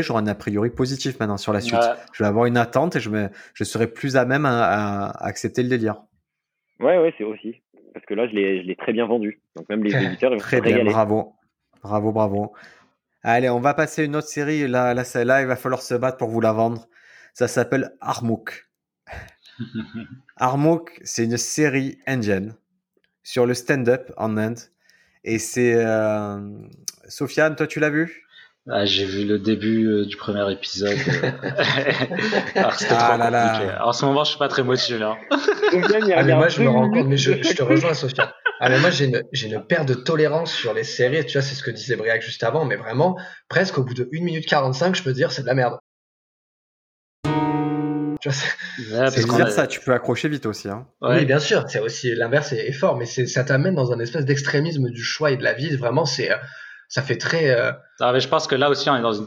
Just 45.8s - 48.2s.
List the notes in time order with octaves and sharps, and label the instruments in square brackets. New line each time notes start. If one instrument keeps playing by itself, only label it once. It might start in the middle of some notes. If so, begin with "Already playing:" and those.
[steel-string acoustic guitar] D3 [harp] D#4 F#4 A#4